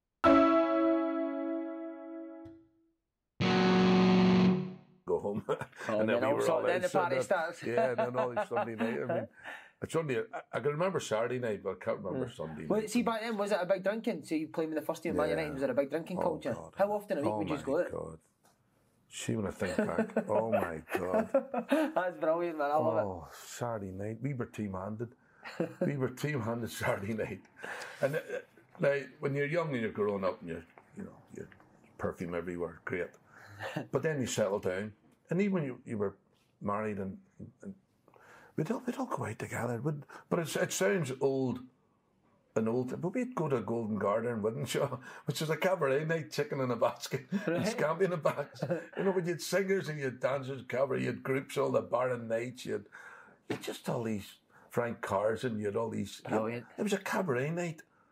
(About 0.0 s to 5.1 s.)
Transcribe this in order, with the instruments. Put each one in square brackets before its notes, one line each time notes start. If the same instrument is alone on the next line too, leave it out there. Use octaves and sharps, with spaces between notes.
[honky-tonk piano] C#4 E4 E6
[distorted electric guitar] A#2 F#3